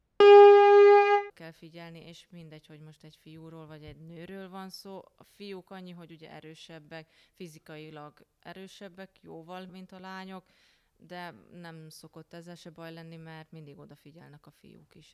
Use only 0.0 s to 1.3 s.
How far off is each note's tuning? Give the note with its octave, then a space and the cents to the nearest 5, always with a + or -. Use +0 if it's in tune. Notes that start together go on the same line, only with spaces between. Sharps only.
G#4 -35